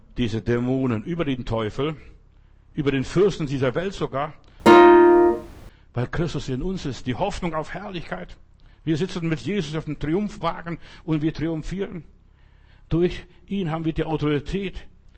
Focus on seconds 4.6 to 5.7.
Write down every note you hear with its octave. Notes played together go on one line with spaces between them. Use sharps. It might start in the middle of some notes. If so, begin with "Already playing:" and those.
A#3 D#4 F4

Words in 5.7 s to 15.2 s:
weil Christus in uns ist, die Hoffnung auf Herrlichkeit. Wir sitzen mit Jesus auf dem Triumphwagen und wir triumphieren. Durch ihn haben wir die Autorität,